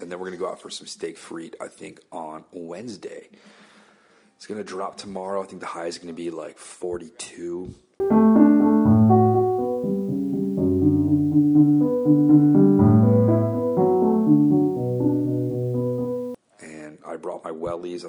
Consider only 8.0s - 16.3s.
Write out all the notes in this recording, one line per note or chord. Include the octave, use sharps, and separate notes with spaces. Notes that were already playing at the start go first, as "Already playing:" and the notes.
Already playing: G4
A3
D4
A3
A2
F#4
F#4
B3
G3
C#3
G3
F#2
D3
D3
D3
D3
B3
D3
D3
G3
A2
B3
E4
B3
F#3
A3
D3
F#3
B2
D4
B2
B2
B3
B3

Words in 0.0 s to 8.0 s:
And then we're gonna go out for some steak frite, I think, on Wednesday. It's gonna drop tomorrow. I think the high is gonna be like 42